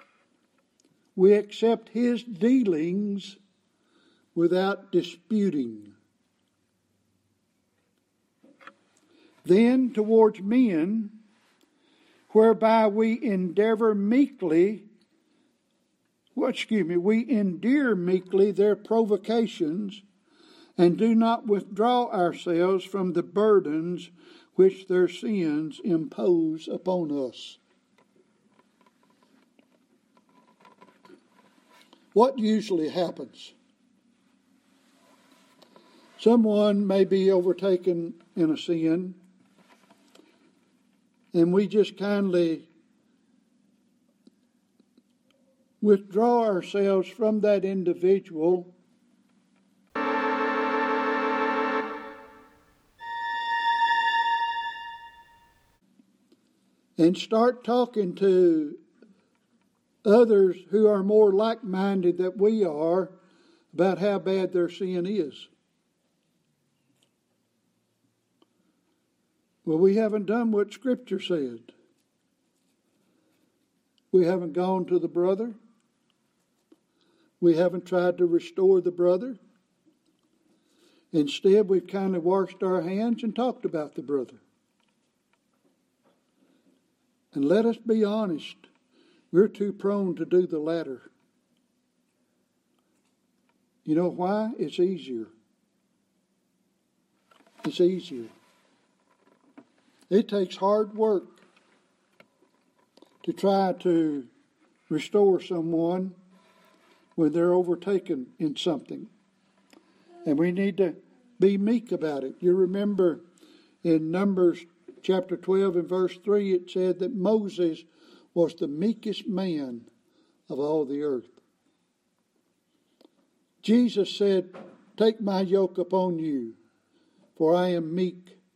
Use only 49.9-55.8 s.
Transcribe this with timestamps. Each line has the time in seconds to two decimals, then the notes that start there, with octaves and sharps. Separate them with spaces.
49.95 A3 C4 D4 A4 A#4 C#5
53.01 A#5 A6